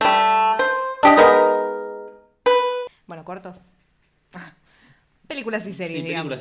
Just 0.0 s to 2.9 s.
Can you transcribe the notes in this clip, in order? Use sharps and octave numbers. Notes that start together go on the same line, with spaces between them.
G3 A3
C5
D4 G4 D#5
G#3 B3 D#4 A#4
B4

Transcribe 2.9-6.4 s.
bueno, cortos, películas y series, Sí, digamos.